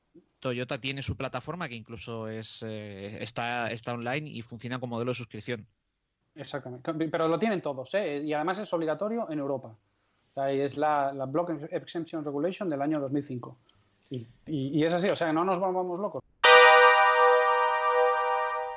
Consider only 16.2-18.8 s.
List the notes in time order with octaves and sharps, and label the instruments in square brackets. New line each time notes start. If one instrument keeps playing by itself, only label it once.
[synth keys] B4 D#5 G5 A#5 D6 G6